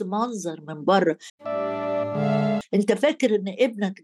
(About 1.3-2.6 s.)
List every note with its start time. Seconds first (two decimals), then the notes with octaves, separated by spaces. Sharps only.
1.46 A2 G3 D4 D5 E5
2.15 D3 G#3 A4 E5 F5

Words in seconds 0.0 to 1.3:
منظر من بره.